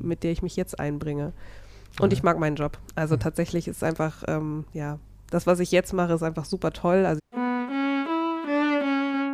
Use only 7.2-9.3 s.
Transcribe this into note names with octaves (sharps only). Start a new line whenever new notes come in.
B3
C#4
E4
D4
C#4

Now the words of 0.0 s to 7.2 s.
mhm. mit der ich mich jetzt einbringe. Und ich mag meinen Job. Also tatsächlich ist einfach, ähm, ja, das, was ich jetzt mache, ist einfach super toll. Also